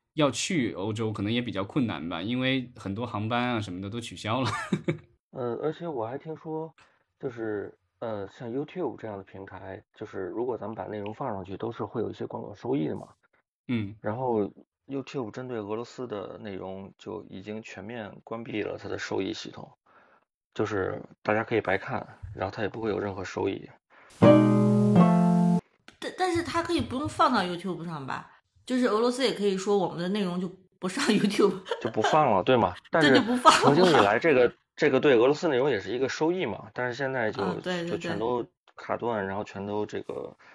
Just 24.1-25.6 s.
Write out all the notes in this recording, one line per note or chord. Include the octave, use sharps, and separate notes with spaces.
B2 G#3 D#4 G#4 D5
F3 A3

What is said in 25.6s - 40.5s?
但但是它可以不用放到 YouTube 上吧？就是俄罗斯也可以说我们的内容就不上 YouTube， 就不放了，对吗？但 是这就不放曾经以来，这个这个对俄罗斯内容也是一个收益嘛，但是现在就就全都卡断，然后全都这个